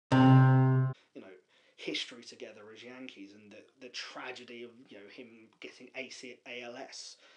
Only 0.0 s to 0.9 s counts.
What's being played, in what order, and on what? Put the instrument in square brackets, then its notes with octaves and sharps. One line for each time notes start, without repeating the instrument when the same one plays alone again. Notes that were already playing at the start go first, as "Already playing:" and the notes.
[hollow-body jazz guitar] C3